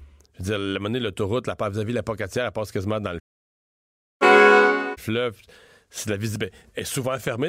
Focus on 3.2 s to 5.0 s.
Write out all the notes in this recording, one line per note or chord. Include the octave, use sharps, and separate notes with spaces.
G#3 B3 C#4 F#4